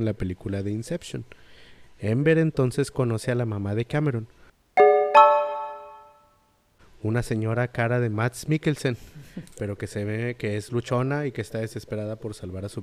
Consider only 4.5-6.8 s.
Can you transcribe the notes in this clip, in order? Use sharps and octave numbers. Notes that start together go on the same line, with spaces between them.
G#4 D5 F#5
D5 A5 C#6 E6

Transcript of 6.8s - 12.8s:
una señora cara de Matt Mikkelsen, pero que se ve que es luchona y que está desesperada por salvar a su